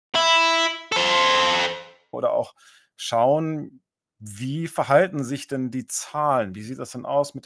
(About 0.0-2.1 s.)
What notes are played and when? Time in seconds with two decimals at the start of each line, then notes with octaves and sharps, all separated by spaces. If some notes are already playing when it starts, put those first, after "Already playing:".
0.15 E4
0.92 A4 C5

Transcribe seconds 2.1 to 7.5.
oder auch schauen, wie verhalten sich denn die Zahlen? Wie sieht das denn aus mit